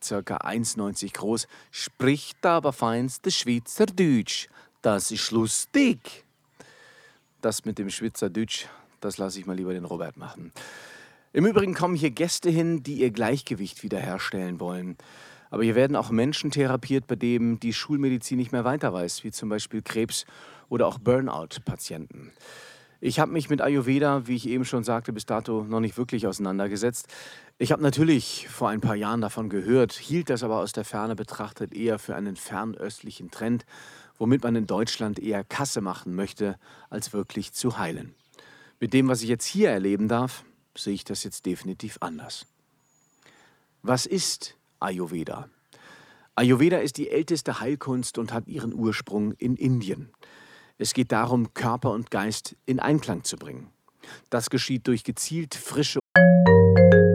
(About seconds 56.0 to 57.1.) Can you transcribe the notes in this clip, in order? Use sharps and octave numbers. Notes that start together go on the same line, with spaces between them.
F3 C#5
G2 A#4
F3 C5
G#4